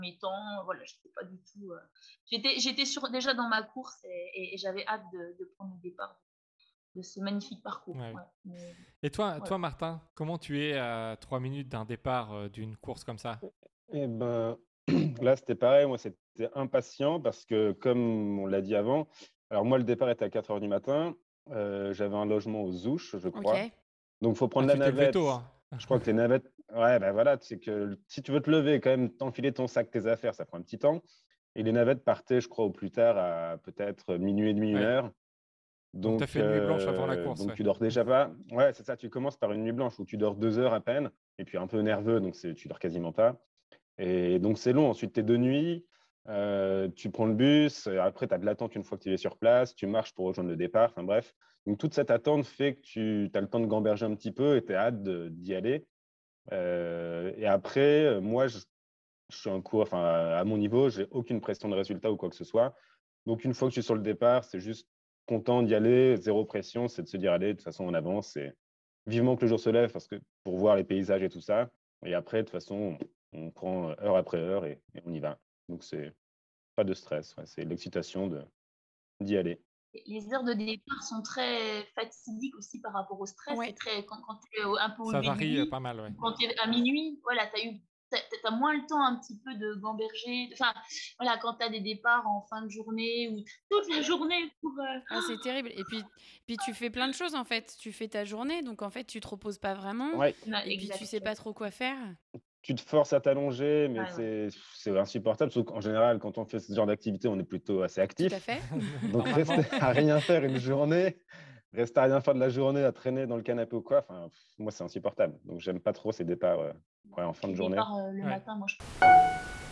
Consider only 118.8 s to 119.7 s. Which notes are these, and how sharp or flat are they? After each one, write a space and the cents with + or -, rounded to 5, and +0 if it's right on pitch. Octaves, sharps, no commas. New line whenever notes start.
F#5 -5